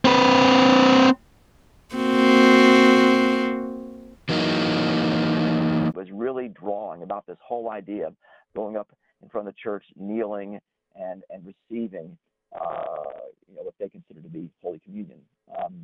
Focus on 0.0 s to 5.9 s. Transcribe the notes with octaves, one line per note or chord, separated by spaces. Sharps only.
C4 B4
A#3 C4 F#4
E3 F#3 A#3 D#4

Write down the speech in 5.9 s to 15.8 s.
was really drawing about this whole idea of going up in front of the church, kneeling and, and receiving, uh, you know, what they considered to be Holy Communion. Um,